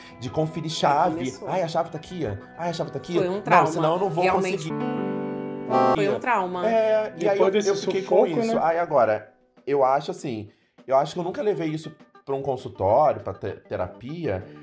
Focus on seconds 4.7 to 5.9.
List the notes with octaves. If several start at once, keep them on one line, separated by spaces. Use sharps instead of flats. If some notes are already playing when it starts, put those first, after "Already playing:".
Already playing: D3 A3
B3
G3
B2 A3 C4 G4